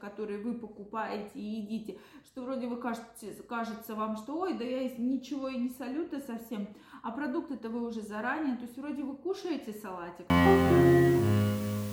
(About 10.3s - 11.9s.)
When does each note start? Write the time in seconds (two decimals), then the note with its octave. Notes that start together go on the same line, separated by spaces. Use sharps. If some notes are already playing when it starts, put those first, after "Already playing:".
Already playing: F2 F3
10.45 G4
10.70 C#3 F4
11.20 G#2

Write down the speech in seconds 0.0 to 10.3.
которые вы покупаете и едите, что вроде вы кажется, кажется вам, что ой, да я ничего и не солю-то совсем, а продукты-то вы уже заранее, то есть вроде вы кушаете салатик,